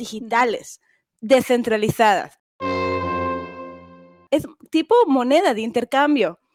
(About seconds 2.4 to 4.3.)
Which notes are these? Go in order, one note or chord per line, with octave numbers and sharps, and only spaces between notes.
F#2 C5
F2 C5